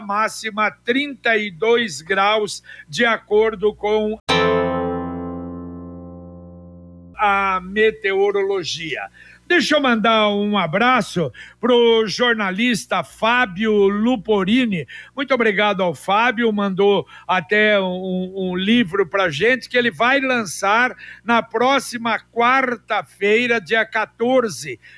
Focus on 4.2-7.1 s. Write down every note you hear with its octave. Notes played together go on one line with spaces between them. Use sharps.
F2 E3 C4 A4 G5 A#5